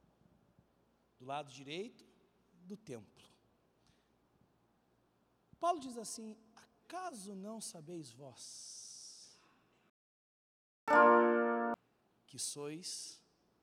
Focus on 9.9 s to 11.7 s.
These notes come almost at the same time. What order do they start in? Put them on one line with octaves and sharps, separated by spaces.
A4 D4 A#3 F4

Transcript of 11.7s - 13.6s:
que sois